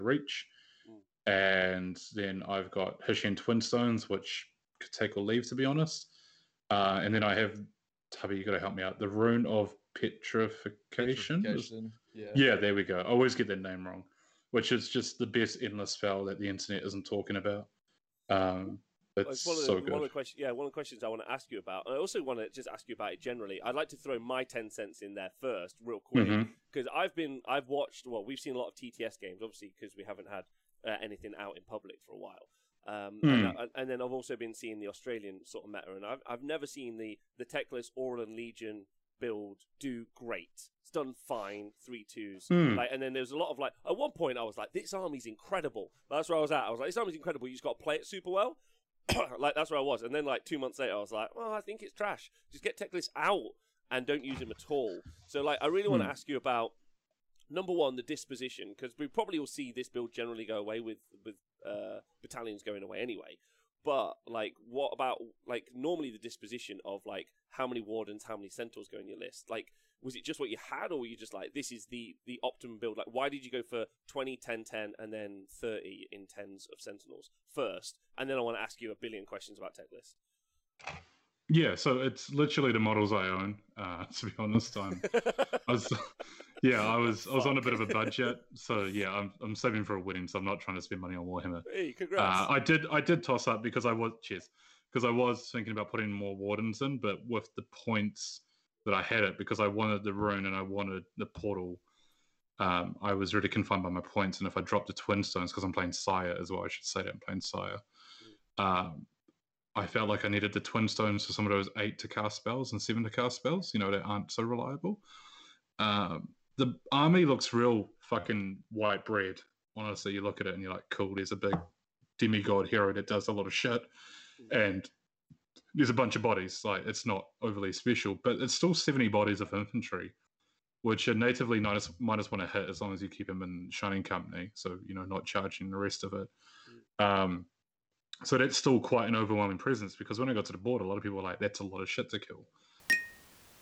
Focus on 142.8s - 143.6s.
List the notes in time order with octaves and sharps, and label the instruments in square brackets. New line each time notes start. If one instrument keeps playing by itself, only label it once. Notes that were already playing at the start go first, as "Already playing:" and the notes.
[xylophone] A#6 D#7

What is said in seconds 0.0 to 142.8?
reach. Mm. And then I've got Hyshian Twin Stones, which could take or leave, to be honest. Uh, and then I have Tubby, you got to help me out. The rune of petrification. petrification. Yeah. yeah, there we go. I always get that name wrong, which is just the best endless spell that the internet isn't talking about. Um, it's one of the, so good. One of the questions, yeah, one of the questions I want to ask you about. And I also want to just ask you about it generally. I'd like to throw my ten cents in there first, real quick, because mm-hmm. I've been, I've watched. Well, we've seen a lot of TTS games, obviously, because we haven't had uh, anything out in public for a while. Um, mm. and, and, then I've also been seeing the Australian sort of meta, and I've I've never seen the the Teclis Auralan Legion build do great. It's done fine, three twos. Mm. Like, and then there's a lot of like. At one point, I was like, "This army's incredible." That's where I was at. I was like, "This army's incredible. You just got to play it super well." like that's where I was. And then like two months later, I was like, "Well, I think it's trash. Just get Teclis out and don't use him at all." So like, I really want to mm. ask you about number one, the disposition, because we probably will see this build generally go away with with uh, battalions going away anyway. But like, what about like normally the disposition of like how many wardens, how many centaurs go in your list? Like, was it just what you had, or were you just like this is the the optimum build? Like, why did you go for 20, 10, 10, and then thirty in tens of sentinels first? And then I want to ask you a billion questions about Teclis. Yeah, so it's literally the models I own. Uh, to be honest, I'm, I was, yeah, I was, I was on a bit of a budget, so yeah, I'm, I'm saving for a wedding, so I'm not trying to spend money on Warhammer. Hey, congrats! Uh, I did, I did toss up because I was, cheers, because I was thinking about putting more wardens in, but with the points that I had it because I wanted the rune and I wanted the portal. Um, I was really confined by my points, and if I dropped the twin stones because I'm playing Syar as well, I should say that I'm playing Syar. Um, I felt like I needed the twin stones for some of those eight to cast spells and seven to cast spells. You know that aren't so reliable. Um, the army looks real fucking white bread. Honestly, you look at it and you're like, cool. There's a big demigod hero that does a lot of shit, and there's a bunch of bodies. Like it's not overly special, but it's still 70 bodies of infantry, which are natively minus minus one a hit as long as you keep them in shining company. So you know, not charging the rest of it. Um, so that's still quite an overwhelming presence because when I got to the board, a lot of people were like, "That's a lot of shit to kill."